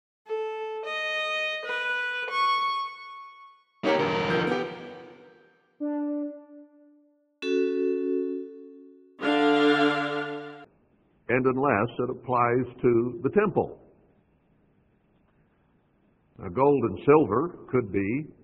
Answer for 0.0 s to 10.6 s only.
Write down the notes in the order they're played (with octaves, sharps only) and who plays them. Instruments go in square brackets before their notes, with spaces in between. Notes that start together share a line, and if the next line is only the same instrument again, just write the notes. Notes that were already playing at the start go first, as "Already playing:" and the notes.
[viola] A4
D#5
B4
C#6
[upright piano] A#3 G4 A#5 [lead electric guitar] D#4 C#5
[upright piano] E1 G2 [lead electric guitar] D3 A#4
[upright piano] F1 F3 G6
B3 G4
[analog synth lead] D4
[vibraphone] C#4 F#4 A4
[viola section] D3 D4 F5